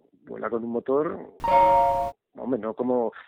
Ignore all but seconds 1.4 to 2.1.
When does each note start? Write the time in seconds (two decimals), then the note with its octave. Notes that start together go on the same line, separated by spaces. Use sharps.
1.44 A#5
1.48 C#5
1.51 F5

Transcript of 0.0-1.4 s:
vuela con un motor,